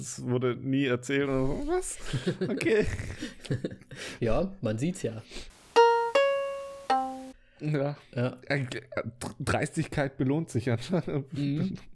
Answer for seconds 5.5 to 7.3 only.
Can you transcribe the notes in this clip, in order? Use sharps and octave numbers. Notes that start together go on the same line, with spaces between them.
A#4
C#5
C4